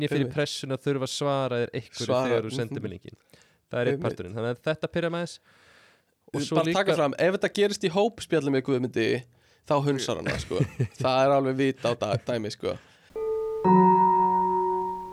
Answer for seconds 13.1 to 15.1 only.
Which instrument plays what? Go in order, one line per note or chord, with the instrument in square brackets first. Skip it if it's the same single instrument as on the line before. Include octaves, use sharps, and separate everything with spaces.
[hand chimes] A4
[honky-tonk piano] F#3 [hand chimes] A#5 B5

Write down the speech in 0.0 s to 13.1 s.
ég fyrir einmitt. pressun að þurfa að svara þér Svara, þegar þú mhm. sendir mér linkin það er eitt parturinn, þannig að þetta pyrra með þess og Bara líka taka fram, ef þetta gerist í hópspjalli með Guðmundi þá hunsar hann sko. Það er alveg vita á dag, dæmi sko.